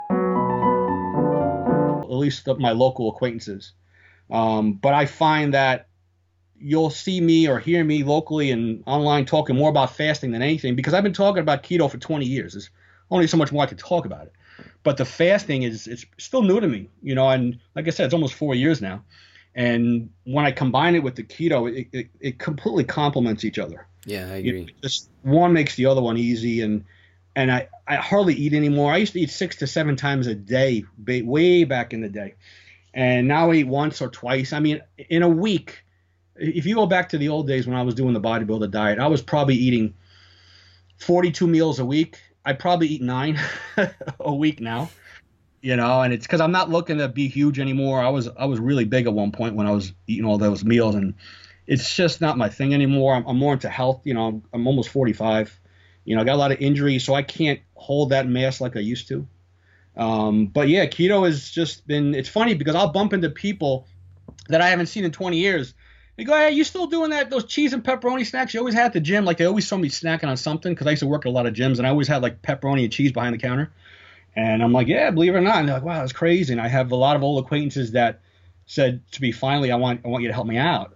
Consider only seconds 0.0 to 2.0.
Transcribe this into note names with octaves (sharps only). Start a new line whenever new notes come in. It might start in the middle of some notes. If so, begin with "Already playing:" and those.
Already playing: G#5
F#3 B3
B2 B5
A5
F#3 B3 B5
F#2 A5
D3 F3 B3
D5
F#2 F5
D3 F3 B3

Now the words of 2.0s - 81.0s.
At least my local acquaintances. Um, but I find that you'll see me or hear me locally and online talking more about fasting than anything because I've been talking about keto for 20 years. There's only so much more I could talk about it. But the fasting is it's still new to me, you know, and like I said, it's almost four years now. And when I combine it with the keto, it, it, it completely complements each other. Yeah, I agree. You just one makes the other one easy, and and I, I hardly eat anymore. I used to eat six to seven times a day, way back in the day, and now I eat once or twice. I mean, in a week, if you go back to the old days when I was doing the bodybuilder diet, I was probably eating 42 meals a week. I probably eat nine a week now, you know, and it's because I'm not looking to be huge anymore. I was I was really big at one point when I was eating all those meals, and it's just not my thing anymore. I'm, I'm more into health. You know, I'm, I'm almost 45. You know, I got a lot of injuries, so I can't hold that mass like I used to. Um, but yeah, keto has just been. It's funny because I'll bump into people that I haven't seen in 20 years they go, hey, you still doing that? Those cheese and pepperoni snacks you always had at the gym? Like they always saw me snacking on something because I used to work at a lot of gyms and I always had like pepperoni and cheese behind the counter. And I'm like, yeah, believe it or not. And they're like, wow, that's crazy. And I have a lot of old acquaintances that said to me, finally, I want I want you to help me out.